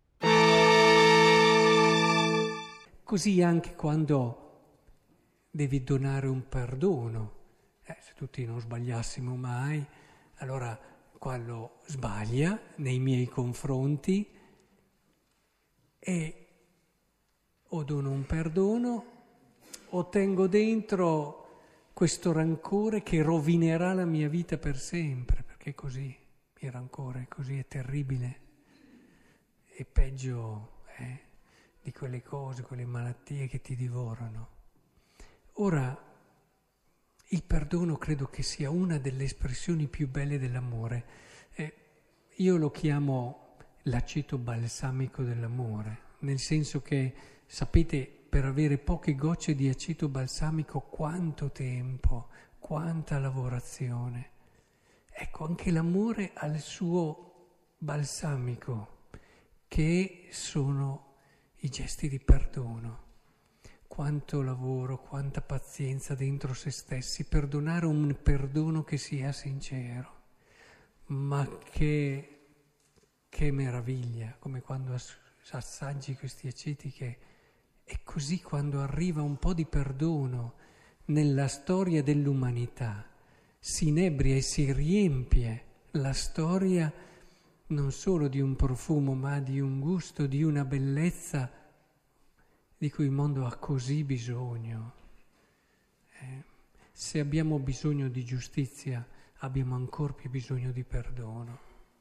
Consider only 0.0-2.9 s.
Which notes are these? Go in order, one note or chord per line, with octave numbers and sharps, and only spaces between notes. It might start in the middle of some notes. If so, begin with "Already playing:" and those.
E3 A3 A4 A5 A#5 D6